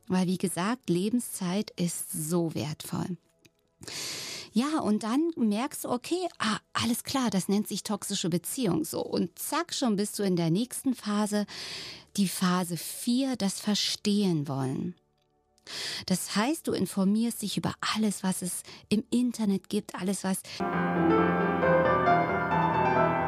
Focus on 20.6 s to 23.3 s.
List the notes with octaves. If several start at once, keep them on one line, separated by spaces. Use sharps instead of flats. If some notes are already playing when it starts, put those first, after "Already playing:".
Already playing: F2 G3 F4
F2
E3
A4
F2 G4
G3 G4
E2 C5
B2 D5
E2 F5
G3
E2 A5
A5
B2 A5
G5
E2 E5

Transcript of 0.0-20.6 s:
Weil, wie gesagt, Lebenszeit ist so wertvoll. Ja, und dann merkst du, okay, ah, alles klar, das nennt sich toxische Beziehung so. Und zack, schon bist du in der nächsten Phase, die Phase 4, das Verstehen wollen. Das heißt, du informierst dich über alles, was es im Internet gibt, alles, was